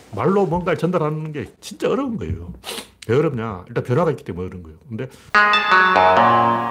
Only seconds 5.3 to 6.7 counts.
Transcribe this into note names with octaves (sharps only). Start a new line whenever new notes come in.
G#3
A5
F#3
F#2
A#2